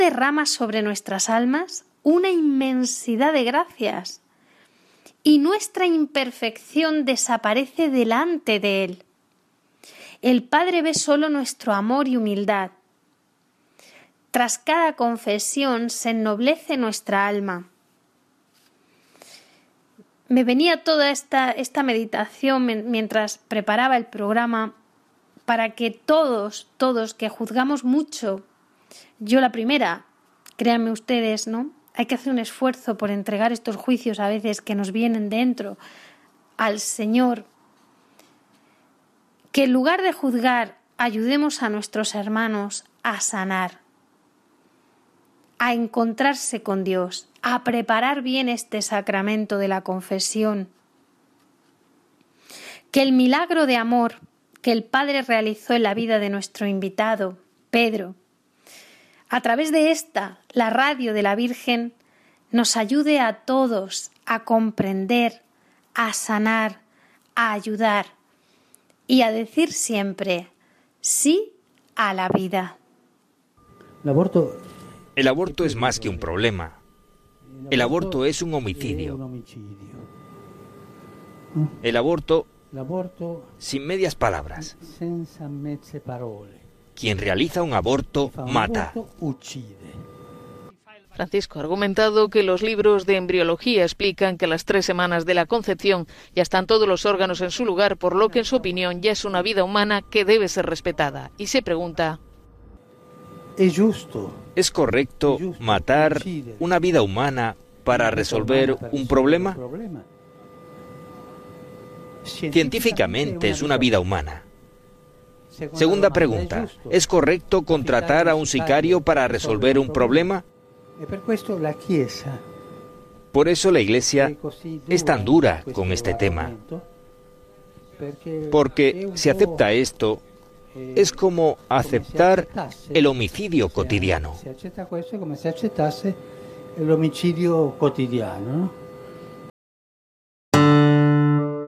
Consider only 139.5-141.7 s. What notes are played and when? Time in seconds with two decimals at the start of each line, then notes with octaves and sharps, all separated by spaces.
140.54 D3